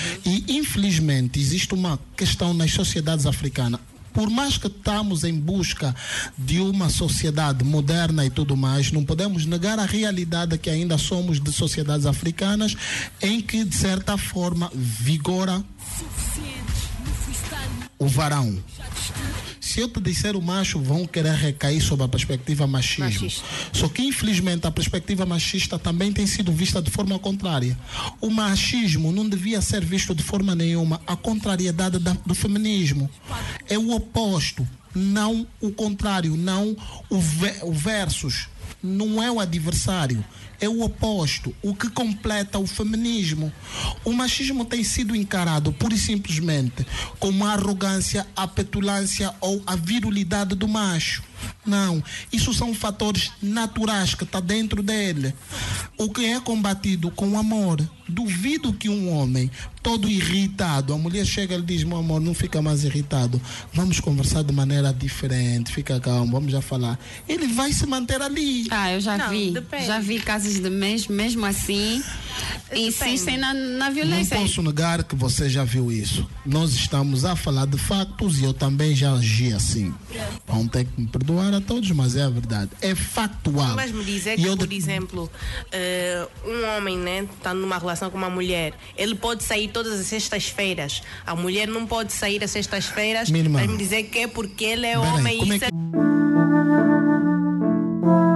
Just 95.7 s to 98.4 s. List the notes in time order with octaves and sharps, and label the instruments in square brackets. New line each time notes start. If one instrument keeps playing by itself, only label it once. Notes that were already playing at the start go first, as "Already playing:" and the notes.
Already playing: [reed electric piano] E3
[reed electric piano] A3 E4 [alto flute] D4
[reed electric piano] E3
A3 E4
F3
A3 E4
[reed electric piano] F3 [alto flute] E4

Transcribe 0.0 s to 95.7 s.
E infelizmente existe uma questão nas sociedades africanas. Por mais que estamos em busca de uma sociedade moderna e tudo mais, não podemos negar a realidade que ainda somos de sociedades africanas em que, de certa forma, vigora o varão. Se eu te disser o macho, vão querer recair sobre a perspectiva machismo. Machista. Só que, infelizmente, a perspectiva machista também tem sido vista de forma contrária. O machismo não devia ser visto de forma nenhuma a contrariedade da- do feminismo. É o oposto, não o contrário, não o, ve- o versus. Não é o adversário, é o oposto, o que completa o feminismo. O machismo tem sido encarado pura e simplesmente como a arrogância, a petulância ou a virilidade do macho. Não, isso são fatores naturais que está dentro dele. O que é combatido com amor. Duvido que um homem todo irritado, a mulher chega e lhe diz: Meu amor, não fica mais irritado. Vamos conversar de maneira diferente, fica calmo, vamos já falar. Ele vai se manter ali. Ah, eu já Não, vi. depende. Já vi casos de mesmo, mesmo assim, insistem na, na violência. Não posso negar que você já viu isso. Nós estamos a falar de factos e eu também já agi assim. Vão ter que me perdoar a todos, mas é a verdade. É factual. Mas me dizer que, eu por de- exemplo, eh, um homem, né, tá numa relação com uma mulher, ele pode sair todas as sextas-feiras. A mulher não pode sair às sextas-feiras. Vai me dizer que é porque ele é Peraí, homem e é isso é a